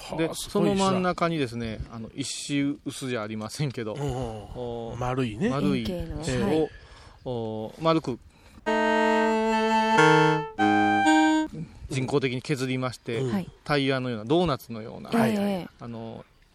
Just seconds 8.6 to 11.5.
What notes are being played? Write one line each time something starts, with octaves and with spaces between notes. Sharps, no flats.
A3 D#4
A4
D#3
G#2 G5
D#4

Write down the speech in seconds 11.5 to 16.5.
人工的に削りまして、うん。タイヤのようなドーナツのような、はいあの